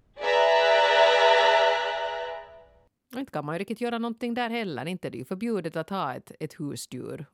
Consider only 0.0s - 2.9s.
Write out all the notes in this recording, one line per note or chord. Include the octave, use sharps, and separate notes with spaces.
G#4 B4 D5 E5 A#5 F#6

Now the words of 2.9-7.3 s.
Inte kan man ju riktigt göra någonting där heller. Inte är det ju förbjudet att ha ett, ett husdjur.